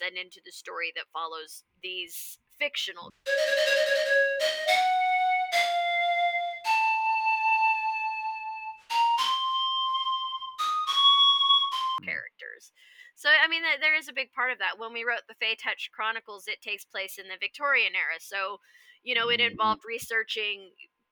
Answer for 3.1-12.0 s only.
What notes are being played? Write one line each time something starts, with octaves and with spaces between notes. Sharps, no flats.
C#5
D#5
C#5
D#5
C#5
D#5
C#5
D#5
C#5
D#5
F#5
F5
A5
A#5
C6
D#6
C#6
C6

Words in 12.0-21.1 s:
Mm. characters. So I mean, th- there is a big part of that. When we wrote the Fey Touch Chronicles, it takes place in the Victorian era, so you know it Mhm. involved researching.